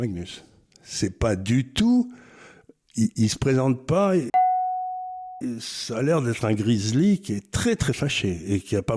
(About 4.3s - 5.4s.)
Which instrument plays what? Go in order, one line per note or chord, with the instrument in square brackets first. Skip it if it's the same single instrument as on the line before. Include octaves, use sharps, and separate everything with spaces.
[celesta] F#5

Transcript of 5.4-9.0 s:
ça a l'air d'être un grizzly qui est très très fâché et qui a pas